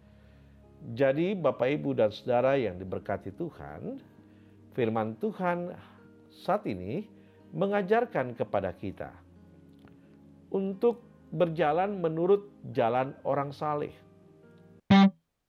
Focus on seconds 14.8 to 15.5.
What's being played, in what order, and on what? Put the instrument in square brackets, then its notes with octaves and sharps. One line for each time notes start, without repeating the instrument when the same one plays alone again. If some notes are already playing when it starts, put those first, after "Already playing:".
[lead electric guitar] G3